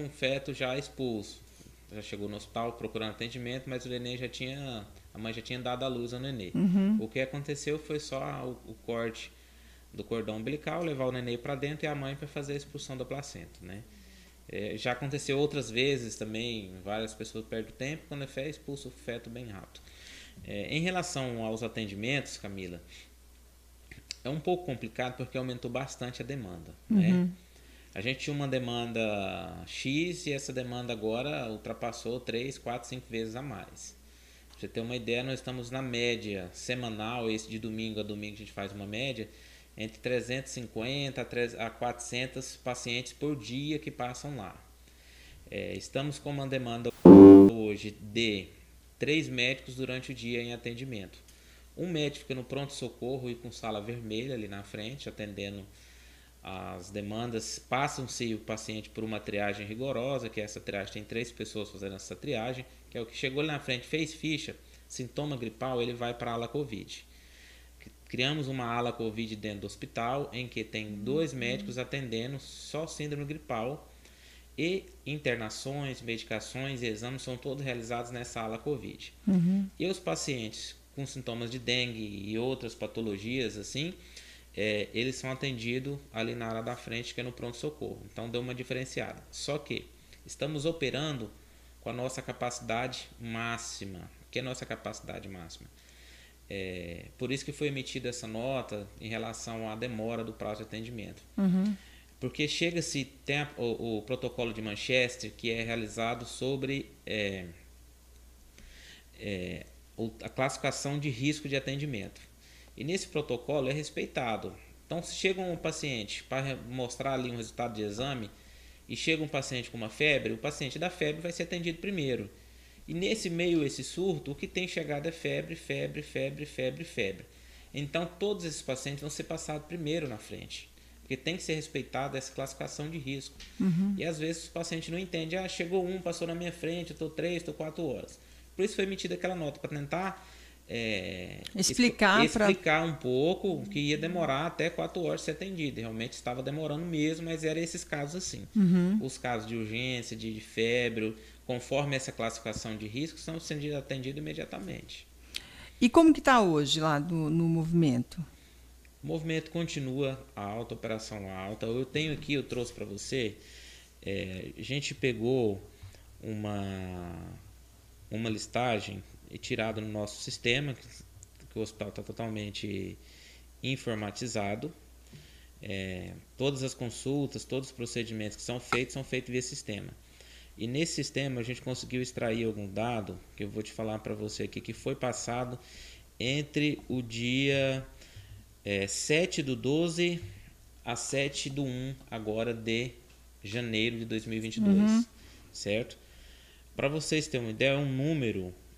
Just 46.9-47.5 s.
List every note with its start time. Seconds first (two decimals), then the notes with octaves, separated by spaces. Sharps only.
47.05 F2
47.10 G2